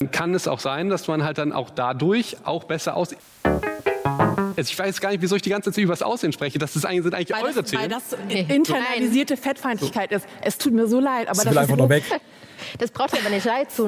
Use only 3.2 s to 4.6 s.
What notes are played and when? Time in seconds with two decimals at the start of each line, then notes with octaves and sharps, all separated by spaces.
3.45 D2 F#3 D4 D5
3.63 D#4 G#4
3.86 G4 G#4 A#4 B4 E5 G5
4.05 C#3 G#5
4.19 A2 D#3 F3 G#3
4.38 G3